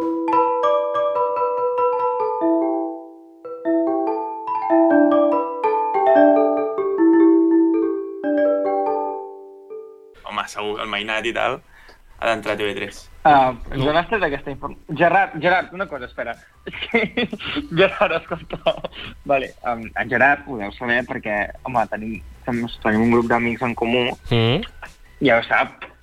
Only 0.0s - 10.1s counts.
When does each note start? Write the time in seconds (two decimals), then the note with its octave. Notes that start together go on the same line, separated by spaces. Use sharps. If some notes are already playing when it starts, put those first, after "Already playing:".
Already playing: E4 B4 B5
0.28 A5
0.33 B4 B5
0.63 D5 D6
0.94 D5 D6
1.15 B4 B5
1.36 B4 B5
1.57 B4 B5
1.78 B4 B5
1.93 A5
1.99 B4 B5
2.20 A4 A5
2.41 E4 E5
2.61 G4 G5
3.45 B4
3.65 E4 E5
3.87 G4 G5
4.07 A4 A5
4.47 B5
4.55 A5
4.62 G5
4.70 E4 E5
4.90 D4 D5
5.11 D5 D6
5.32 B4 B5
5.64 A4 A5
5.94 G4 G5
6.07 E5
6.15 D4 D5
6.36 A4
6.57 A4
6.78 G4
6.98 E4
7.13 E4
7.20 G4
7.51 E4
7.74 A4
7.82 G4
8.24 D4 D5
8.38 D5
8.45 B4
8.65 G4 G5
8.86 A4 A5
9.07 G4
9.70 A4